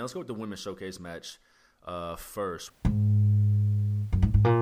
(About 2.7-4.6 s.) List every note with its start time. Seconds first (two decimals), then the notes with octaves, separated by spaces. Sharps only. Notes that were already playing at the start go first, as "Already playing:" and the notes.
2.85 G#2
4.12 F#2
4.22 G#2
4.34 G#2
4.44 A#2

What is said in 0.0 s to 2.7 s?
Let's go with the women's showcase match uh, first.